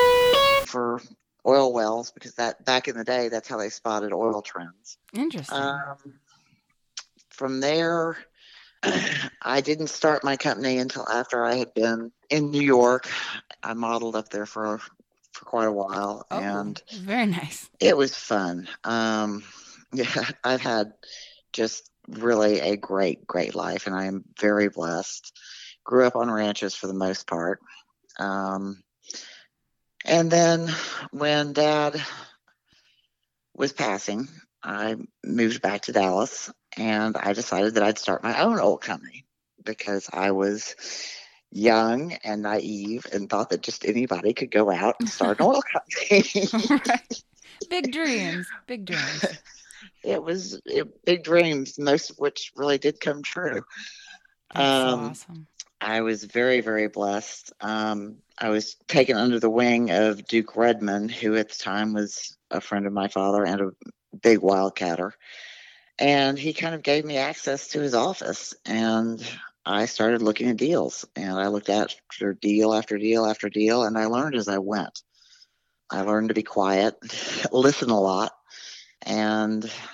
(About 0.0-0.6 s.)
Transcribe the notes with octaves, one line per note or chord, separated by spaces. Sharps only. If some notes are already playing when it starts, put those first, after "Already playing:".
Already playing: B4
C#5